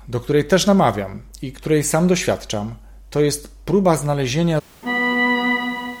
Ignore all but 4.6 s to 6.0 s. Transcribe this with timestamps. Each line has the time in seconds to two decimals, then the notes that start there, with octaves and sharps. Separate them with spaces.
4.83 B3 B5